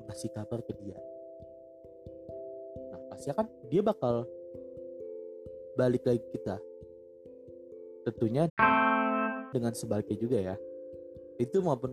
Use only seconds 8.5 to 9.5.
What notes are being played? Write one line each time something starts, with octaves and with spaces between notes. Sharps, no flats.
A3 C4